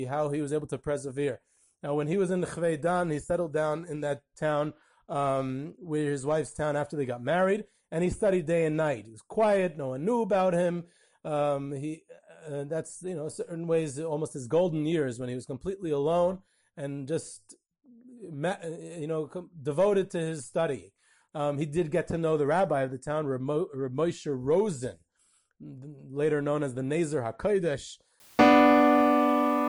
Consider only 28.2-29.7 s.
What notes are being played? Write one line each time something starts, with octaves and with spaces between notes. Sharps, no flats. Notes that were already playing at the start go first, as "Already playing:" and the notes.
B3 D4